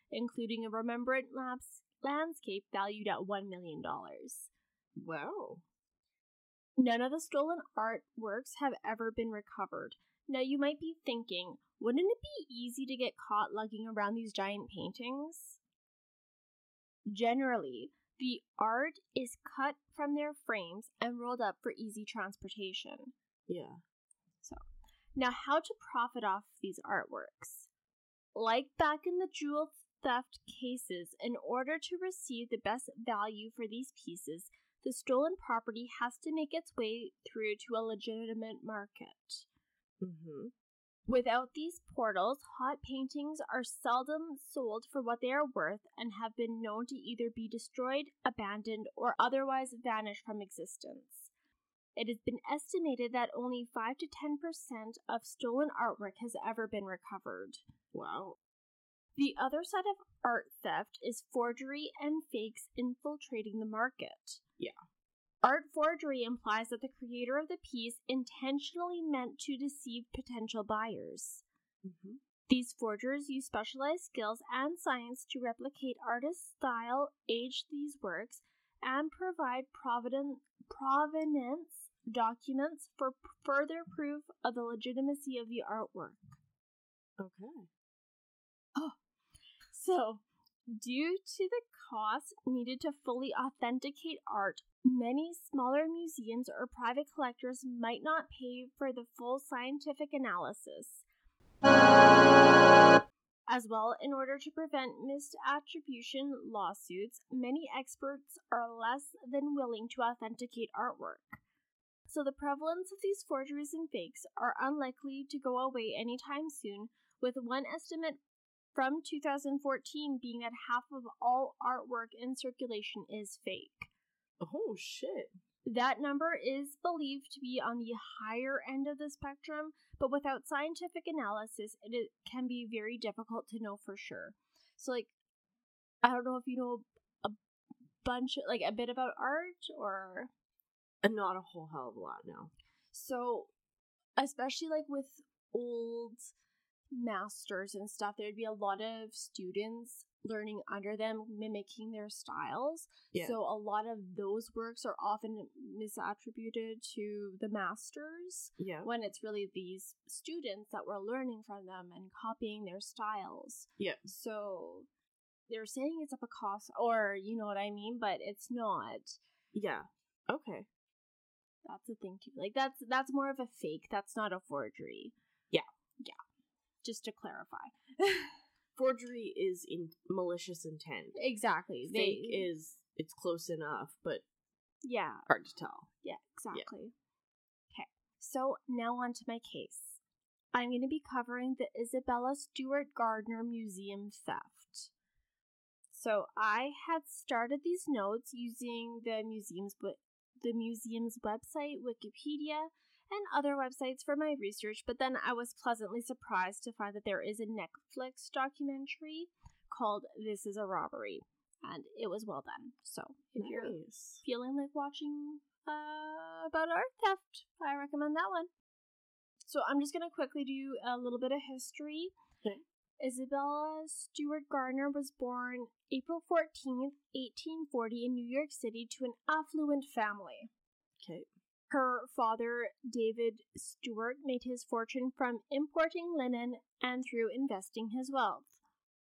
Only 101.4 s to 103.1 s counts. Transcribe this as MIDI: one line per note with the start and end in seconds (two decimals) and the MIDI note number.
101.64 102.97 41
101.64 102.97 46
101.64 102.97 56
101.64 102.97 61
101.64 102.97 80
101.64 102.97 90